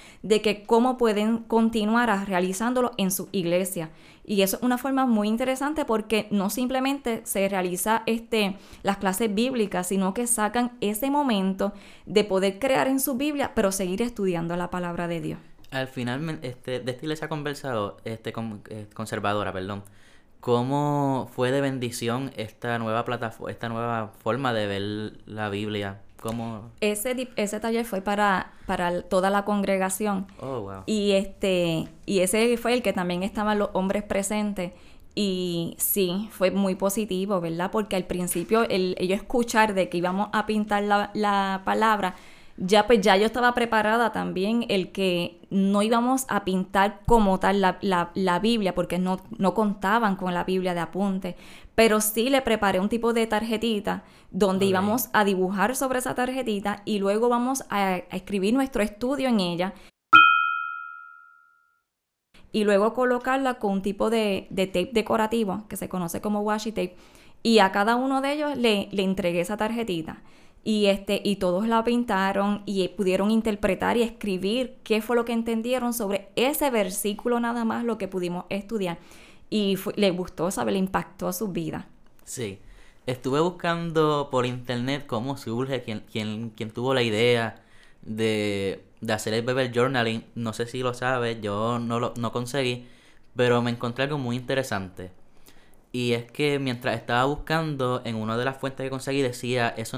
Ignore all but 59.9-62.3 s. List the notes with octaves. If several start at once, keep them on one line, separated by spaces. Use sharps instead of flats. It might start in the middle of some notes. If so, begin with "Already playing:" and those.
E6 F6 D#7 G7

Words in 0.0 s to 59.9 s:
de que cómo pueden continuar realizándolo en su iglesia. Y eso es una forma muy interesante porque no simplemente se realiza este, las clases bíblicas, sino que sacan ese momento de poder crear en su Biblia, pero seguir estudiando la palabra de Dios. Al final, este, de esta iglesia conversado, este, eh, conservadora, perdón, ¿cómo fue de bendición esta nueva plataforma, esta nueva forma de ver la Biblia ese, ese taller fue para, para toda la congregación. Oh, y, este, y ese fue el que también estaban los hombres presentes. Y sí, fue muy positivo, ¿verdad? Porque al principio el, ellos escuchar de que íbamos a pintar la, la palabra, ya pues ya yo estaba preparada también el que no íbamos a pintar como tal la, la, Biblia, porque no, no, contaban con la Biblia de apunte, pero sí le preparé un tipo de tarjetita donde íbamos a dibujar sobre esa tarjetita y luego vamos a, escribir nuestro estudio en ella